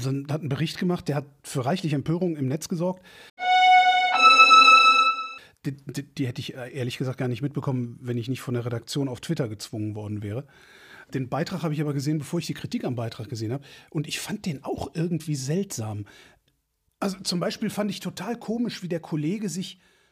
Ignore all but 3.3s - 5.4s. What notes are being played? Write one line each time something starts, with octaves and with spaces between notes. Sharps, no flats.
F#5
E6